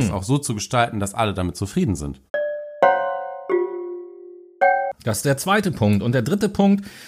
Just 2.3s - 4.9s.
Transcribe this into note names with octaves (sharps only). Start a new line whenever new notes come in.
D5
C5 C#5 F5 F#5 A#5 C6
F4 G4
C#5 F#5 G5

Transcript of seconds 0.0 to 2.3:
das auch so zu gestalten, dass alle damit zufrieden sind.